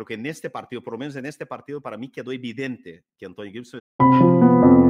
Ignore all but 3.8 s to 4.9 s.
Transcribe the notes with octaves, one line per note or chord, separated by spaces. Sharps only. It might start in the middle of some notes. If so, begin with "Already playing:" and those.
C3 B5
F3
B3
F2